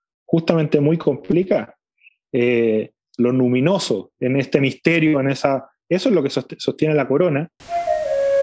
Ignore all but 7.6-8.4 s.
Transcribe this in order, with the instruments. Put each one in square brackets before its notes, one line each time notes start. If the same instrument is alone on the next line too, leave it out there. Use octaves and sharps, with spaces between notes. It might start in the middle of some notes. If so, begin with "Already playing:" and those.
[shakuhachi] F5
D#5
C#5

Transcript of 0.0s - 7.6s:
justamente muy complicadas. Eh, lo luminoso en este misterio, en esa, eso es lo que sostiene la corona